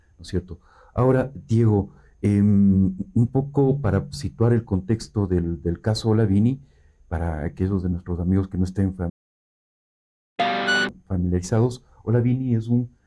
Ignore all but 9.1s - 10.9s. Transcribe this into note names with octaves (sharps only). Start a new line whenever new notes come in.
B2 G3 F5
F#6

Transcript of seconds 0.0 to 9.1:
¿no es cierto? Ahora, Diego, Em, un poco para situar el contexto del, caso Olavini, para aquellos de nuestros amigos que no estén